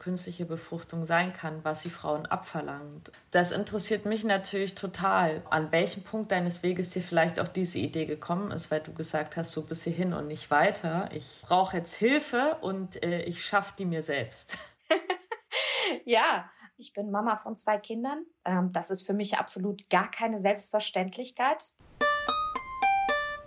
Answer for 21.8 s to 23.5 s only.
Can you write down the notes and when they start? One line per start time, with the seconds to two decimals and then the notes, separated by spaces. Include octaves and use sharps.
22.01 D5
22.28 D#6
22.55 C6
22.82 G5
23.09 D5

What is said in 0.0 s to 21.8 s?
künstliche Befruchtung sein kann, was sie Frauen abverlangt. Das interessiert mich natürlich total, an welchem Punkt deines Weges dir vielleicht auch diese Idee gekommen ist, weil du gesagt hast, so bis hierhin und nicht weiter. Ich brauche jetzt Hilfe und äh, ich schaffe die mir selbst. ja, ich bin Mama von zwei Kindern. Ähm, das ist für mich absolut gar keine Selbstverständlichkeit.